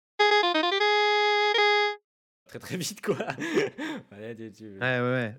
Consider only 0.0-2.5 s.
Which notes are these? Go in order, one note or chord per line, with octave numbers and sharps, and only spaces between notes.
G#4
G#4
F4
D#4
F4
G4
G#4
A#4
G#4